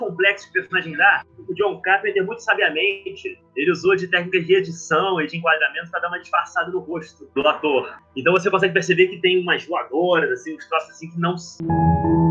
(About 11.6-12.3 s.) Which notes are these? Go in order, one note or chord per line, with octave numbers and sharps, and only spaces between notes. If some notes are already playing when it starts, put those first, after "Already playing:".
Already playing: E3
E2 G#5
E2
E3 A5